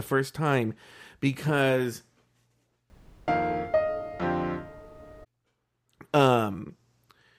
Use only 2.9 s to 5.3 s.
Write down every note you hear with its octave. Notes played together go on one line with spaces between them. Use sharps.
F2 D#3 A#3 F5
D#5
F2 D3 F3 C4 G4